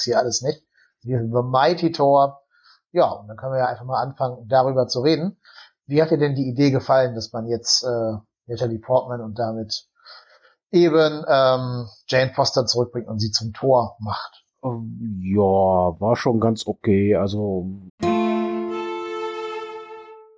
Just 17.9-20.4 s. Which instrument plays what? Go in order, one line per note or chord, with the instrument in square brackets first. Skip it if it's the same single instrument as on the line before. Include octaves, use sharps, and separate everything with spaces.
[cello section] A3 [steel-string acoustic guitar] F4
[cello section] A4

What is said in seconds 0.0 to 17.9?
sie alles nicht. Sie ist The Mighty Thor. Ja, und dann können wir ja einfach mal anfangen, darüber zu reden. Wie hat dir denn die Idee gefallen, dass man jetzt äh, Natalie Portman und damit eben ähm, Jane Foster zurückbringt und sie zum Tor macht? Ja, war schon ganz okay. Also